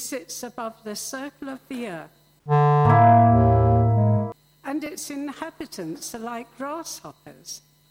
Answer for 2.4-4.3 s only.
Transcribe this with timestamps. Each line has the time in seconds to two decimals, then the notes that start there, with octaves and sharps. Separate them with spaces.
2.48 D3
2.85 A2 A#3 E4
3.26 D#2
3.94 G#3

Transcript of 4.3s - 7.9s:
and its inhabitants are like grasshoppers,